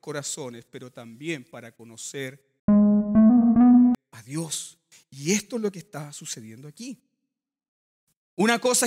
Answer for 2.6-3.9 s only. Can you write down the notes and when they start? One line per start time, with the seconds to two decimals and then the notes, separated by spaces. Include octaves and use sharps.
2.68 G#3
3.15 A3
3.29 B3
3.37 A#3
3.56 A#3
3.61 B3